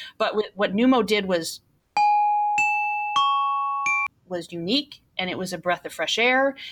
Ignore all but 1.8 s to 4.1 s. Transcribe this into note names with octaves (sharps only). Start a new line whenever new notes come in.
G#5
E7
C#6
D7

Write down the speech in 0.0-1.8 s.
But what Numo did was